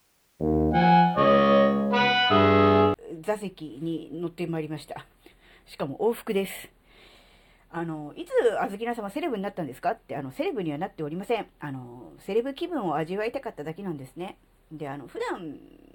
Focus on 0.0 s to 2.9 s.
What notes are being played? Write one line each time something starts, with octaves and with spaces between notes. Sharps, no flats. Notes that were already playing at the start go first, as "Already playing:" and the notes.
D#2
F3 F#5 G#5
C#2 C#5 D#5
B4 F#5 B5
G2 G#4 E5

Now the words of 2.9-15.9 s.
座席に乗ってまいりました。しかも往復です。あの、いつあずきな様セレブになったんですか？って、あの、セレブにはなっておりません。あの、セレブ気分を味わいたかっただけなんですね。で、あの、普段